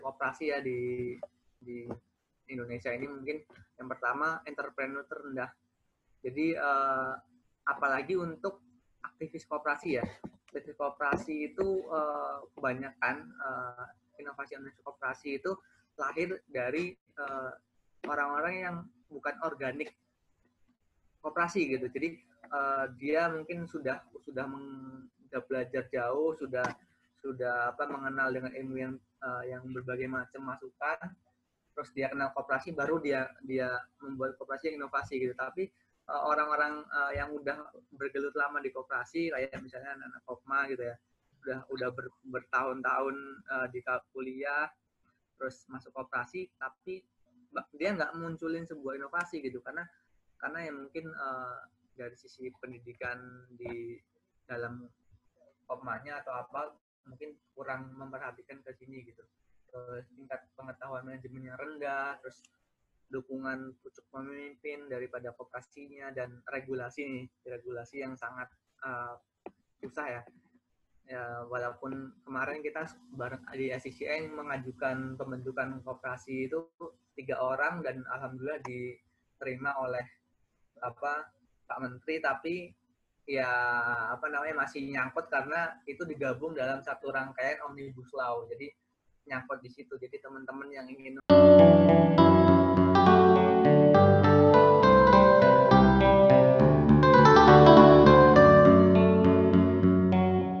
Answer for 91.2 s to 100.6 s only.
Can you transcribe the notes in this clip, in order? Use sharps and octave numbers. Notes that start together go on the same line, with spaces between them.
F#2 D4
E3
E3
F#2 E4
F#2
F#2
G4
A3 F#4
F#3
D3
G2 G4
D3 A4
A3 B4
C2 C5
B4
G3 C5
C3 B4
C2 G4
G3
C3
D2
D2
C5
D2 B4
A4
G4
D3 F#4
E4
D2 F#4
D2 C5
F#2 D5
F#2
A3
F#2
F#2
F#2
F#3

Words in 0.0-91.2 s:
kooperasi ya di di Indonesia ini mungkin yang pertama entrepreneur terendah jadi uh, apalagi untuk aktivis kooperasi ya. Aktivis kooperasi itu uh, kebanyakan uh, inovasi inovasi kooperasi itu lahir dari eh, orang-orang yang bukan organik kooperasi gitu. Jadi uh, dia mungkin sudah sudah, meng, sudah belajar jauh, sudah sudah apa mengenal dengan ilmu yang uh, yang berbagai macam masukan, terus dia kenal kooperasi, baru dia dia membuat kooperasi yang inovasi gitu. Tapi Eh, orang-orang uh, yang udah bergelut lama di koperasi kayak misalnya anak-anak Kopma gitu ya udah udah ber, bertahun-tahun uh, di kuliah terus masuk koperasi tapi dia nggak munculin sebuah inovasi gitu karena karena ya mungkin uh, dari sisi pendidikan di dalam kopmanya atau apa mungkin kurang memperhatikan ke sini gitu. Terus tingkat pengetahuan manajemennya rendah terus dukungan pucuk pemimpin daripada kooperasinya dan regulasi nih regulasi yang sangat uh, susah ya. Ya walaupun kemarin kita bareng di SCCN mengajukan pembentukan kooperasi itu tiga orang dan alhamdulillah diterima oleh apa Pak Menteri tapi ya apa namanya masih nyangkut karena itu digabung dalam satu rangkaian omnibus law jadi nyangkut di situ. Jadi teman-teman yang ingin